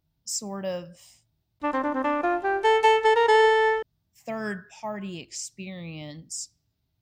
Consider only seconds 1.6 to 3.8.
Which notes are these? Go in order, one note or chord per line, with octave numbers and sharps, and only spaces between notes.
D4
C4
D4
C4
D4
F4
G4
A4
A4
A4
A#4
A4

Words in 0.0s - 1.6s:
sort of